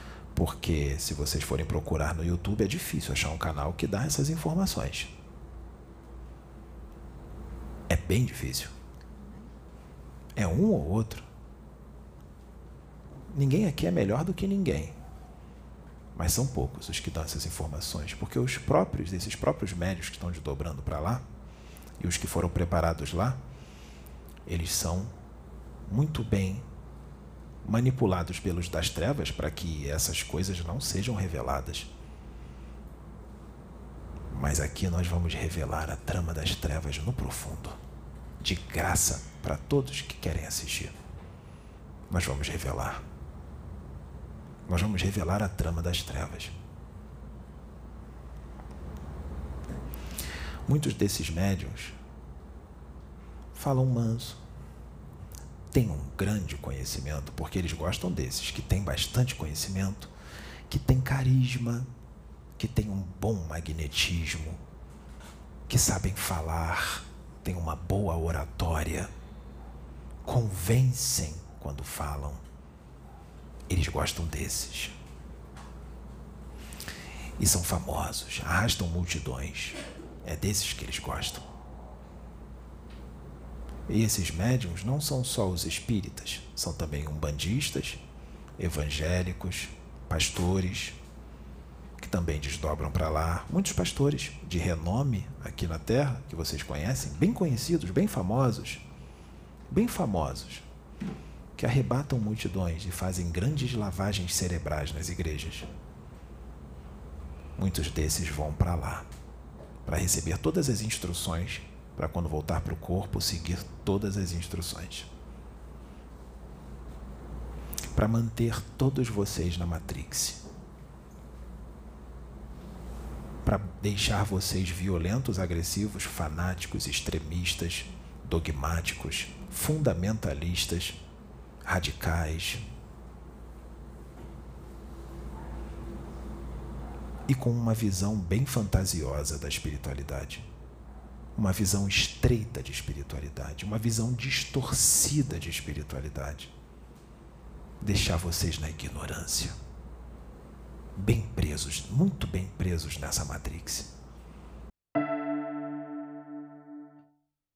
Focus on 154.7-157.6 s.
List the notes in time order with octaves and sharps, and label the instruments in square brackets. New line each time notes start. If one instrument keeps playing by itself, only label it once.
[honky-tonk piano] D3 E5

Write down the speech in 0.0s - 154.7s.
Porque se vocês forem procurar no YouTube, é difícil achar um canal que dá essas informações. É bem difícil. É um ou outro. Ninguém aqui é melhor do que ninguém. Mas são poucos os que dão essas informações, porque os próprios, esses próprios médios que estão desdobrando para lá, e os que foram preparados lá, eles são muito bem manipulados pelos das trevas para que essas coisas não sejam reveladas. Mas aqui nós vamos revelar a trama das trevas no profundo, de graça para todos que querem assistir. Nós vamos revelar. Nós vamos revelar a trama das trevas. Muitos desses médiums falam manso, têm um grande conhecimento, porque eles gostam desses que têm bastante conhecimento, que têm carisma, que têm um bom magnetismo, que sabem falar, têm uma boa oratória, convencem quando falam. Eles gostam desses. E são famosos, arrastam multidões. É desses que eles gostam. E esses médiums não são só os espíritas, são também umbandistas, evangélicos, pastores, que também desdobram para lá. Muitos pastores de renome aqui na Terra, que vocês conhecem, bem conhecidos, bem famosos, bem famosos, que arrebatam multidões e fazem grandes lavagens cerebrais nas igrejas. Muitos desses vão para lá para receber todas as instruções para quando voltar para o corpo seguir todas as instruções. Para manter todos vocês na Matrix. Para deixar vocês violentos, agressivos, fanáticos, extremistas, dogmáticos, fundamentalistas, radicais. E com uma visão bem fantasiosa da espiritualidade uma visão estreita de espiritualidade, uma visão distorcida de espiritualidade. Deixar vocês na ignorância, bem presos, muito bem presos nessa matrix.